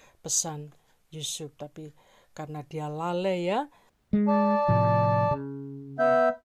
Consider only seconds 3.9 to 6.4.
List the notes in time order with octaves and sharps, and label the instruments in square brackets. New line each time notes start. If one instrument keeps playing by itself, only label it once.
[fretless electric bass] G#3
[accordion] D5 A5
[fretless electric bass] A2 C3 F3
C#3
[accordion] B3 E5 G6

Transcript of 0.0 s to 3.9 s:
pesan Yusuf tapi karena dia lalai ya